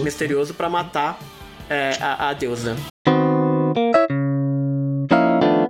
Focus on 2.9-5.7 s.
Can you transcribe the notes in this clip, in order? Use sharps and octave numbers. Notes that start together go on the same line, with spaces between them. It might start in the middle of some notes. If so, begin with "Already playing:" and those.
D#3 B3 C4 F#4
A#3
E4 C#5 E5
C#3
F3 A#3 C#4 D#4 E4 F5
D#3 F3 A3 B3 D4 F4